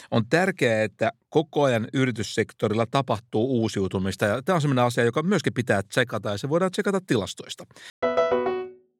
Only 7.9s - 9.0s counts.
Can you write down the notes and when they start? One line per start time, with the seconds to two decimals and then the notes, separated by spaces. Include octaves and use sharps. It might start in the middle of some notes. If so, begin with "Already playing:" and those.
8.02 B3 B4 E5
8.17 B4 E5
8.31 B3 F#4 B4
8.46 F#4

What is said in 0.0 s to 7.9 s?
On tärkeää, että koko ajan yrityssektorilla tapahtuu uusiutumista ja tämä on sellainen asia, joka myöskin pitää tsekata ja se voidaan tsekata tilastoista.